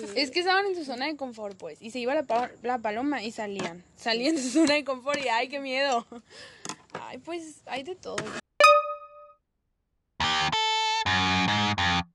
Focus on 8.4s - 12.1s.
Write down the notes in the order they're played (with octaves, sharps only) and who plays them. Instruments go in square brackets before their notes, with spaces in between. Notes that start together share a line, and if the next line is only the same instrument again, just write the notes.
[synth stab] D5 D#6
[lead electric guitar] D#2 G4
A4
F#2
G#2
F2